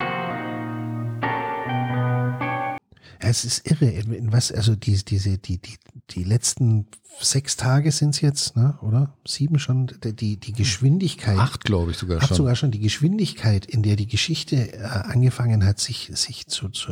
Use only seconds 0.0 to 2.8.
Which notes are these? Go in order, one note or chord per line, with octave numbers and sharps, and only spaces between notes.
C3 F3 A#3 C4 F#4
A#2 D#4
C#4 D4 F#4 G4 A4 A#4
B2 G5
B2 B3
D4 C#5 G5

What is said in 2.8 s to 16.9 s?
es ist irre, in in was, also die, diese, die, die, die letzten sechs Tage sind's jetzt, ne, oder? Sieben schon, die, die, die Geschwindigkeit. acht, glaube ich, sogar Ach, schon. sogar schon die Geschwindigkeit, in der die Geschichte äh, angefangen hat, sich, sich zu, zu